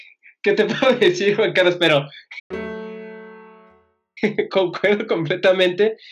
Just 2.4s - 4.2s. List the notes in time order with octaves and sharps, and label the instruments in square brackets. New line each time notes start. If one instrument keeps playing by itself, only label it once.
[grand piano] F#3 A3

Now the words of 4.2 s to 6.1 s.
concuerdo completamente.